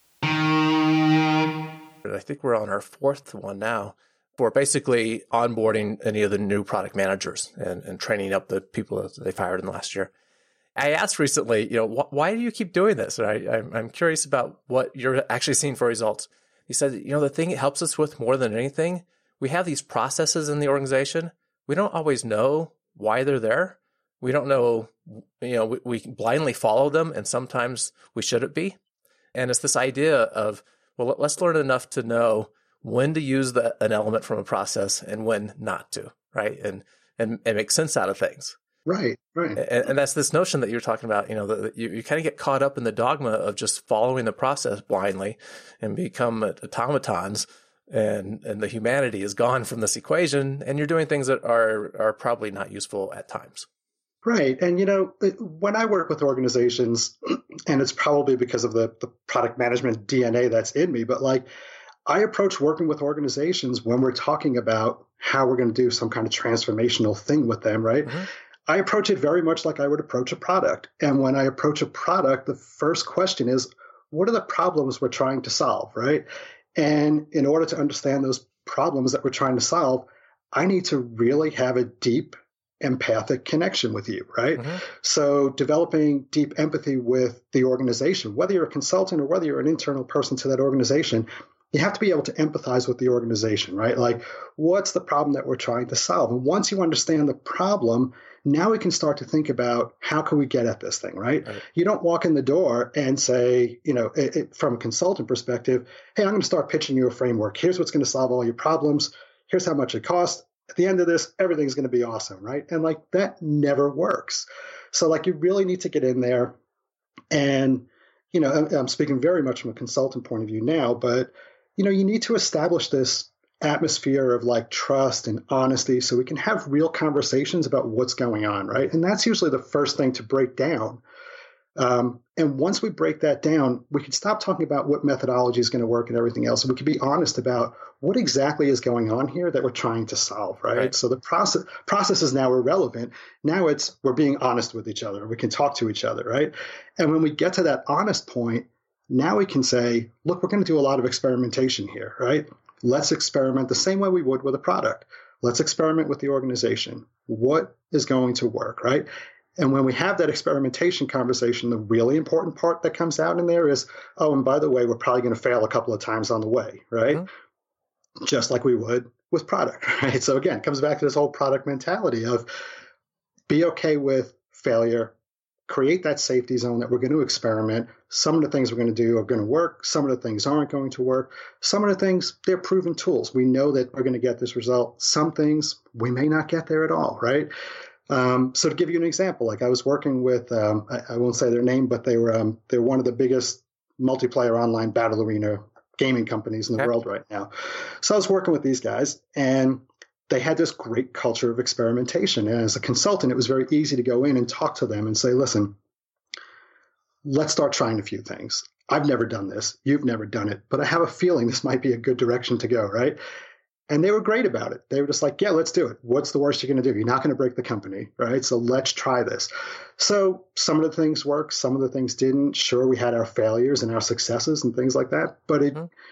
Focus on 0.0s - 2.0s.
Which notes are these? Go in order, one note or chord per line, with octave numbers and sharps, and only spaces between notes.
D#3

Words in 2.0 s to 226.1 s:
And I think we're on our fourth one now for basically onboarding any of the new product managers and, and training up the people that they fired in the last year. I asked recently, you know, wh- why do you keep doing this? I, I'm curious about what you're actually seeing for results. He said, you know, the thing it helps us with more than anything we have these processes in the organization. We don't always know why they're there. We don't know, you know, we, we blindly follow them and sometimes we shouldn't be. And it's this idea of, well, let's learn enough to know when to use the, an element from a process and when not to, right? And, and, and make sense out of things. Right, right. And, and, that's this notion that you're talking about, you know, that you, you kind of get caught up in the dogma of just following the process blindly and become automatons and, and the humanity is gone from this equation and you're doing things that are, are probably not useful at times. Right. And, you know, when I work with organizations, and it's probably because of the, the product management DNA that's in me, but like I approach working with organizations when we're talking about how we're going to do some kind of transformational thing with them, right? Mm-hmm. I approach it very much like I would approach a product. And when I approach a product, the first question is, what are the problems we're trying to solve, right? And in order to understand those problems that we're trying to solve, I need to really have a deep empathic connection with you, right? Mm-hmm. So developing deep empathy with the organization, whether you're a consultant or whether you're an internal person to that organization, you have to be able to empathize with the organization, right? Like, what's the problem that we're trying to solve? And once you understand the problem, now we can start to think about how can we get at this thing, right? right. You don't walk in the door and say, you know, it, it, from a consultant perspective, hey, I'm going to start pitching you a framework. Here's what's going to solve all your problems. Here's how much it costs. At the end of this, everything's going to be awesome, right? And like that never works. So like you really need to get in there and, you know, I'm speaking very much from a consultant point of view now, but you know, you need to establish this atmosphere of like trust and honesty so we can have real conversations about what's going on, right? And that's usually the first thing to break down. Um, and once we break that down, we can stop talking about what methodology is going to work and everything else. And we can be honest about what exactly is going on here that we're trying to solve, right? right? So the process process is now irrelevant. Now it's we're being honest with each other. We can talk to each other, right? And when we get to that honest point, now we can say, look, we're going to do a lot of experimentation here, right? Let's experiment the same way we would with a product. Let's experiment with the organization. What is going to work, right? And when we have that experimentation conversation, the really important part that comes out in there is, oh, and by the way, we're probably going to fail a couple of times on the way, right? Mm-hmm. Just like we would with product, right? So again, it comes back to this whole product mentality of be okay with failure, create that safety zone that we're going to experiment. Some of the things we're going to do are going to work. Some of the things aren't going to work. Some of the things, they're proven tools. We know that we're going to get this result. Some things we may not get there at all, right? Um, so to give you an example, like I was working with, um, I, I, won't say their name, but they were, um, they're one of the biggest multiplayer online battle arena gaming companies in the okay. world right now. So I was working with these guys and they had this great culture of experimentation. And as a consultant, it was very easy to go in and talk to them and say, listen, let's start trying a few things. I've never done this. You've never done it, but I have a feeling this might be a good direction to go, right? And they were great about it. They were just like, yeah, let's do it. What's the worst you're going to do? You're not going to break the company, right? So let's try this. So some of the things worked, some of the things didn't. Sure, we had our failures and our successes and things like that, but it, mm-hmm.